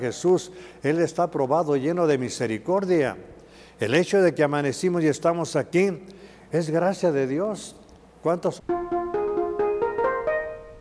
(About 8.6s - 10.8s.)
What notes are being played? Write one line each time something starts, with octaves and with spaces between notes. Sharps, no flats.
F4
F4
G#4
G#4
F4
G#4
A#4
A#4
C5
D#5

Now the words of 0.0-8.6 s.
Jesús. Él está probado, lleno de misericordia. El hecho de que amanecimos y estamos aquí es gracia de Dios. ¿Cuántos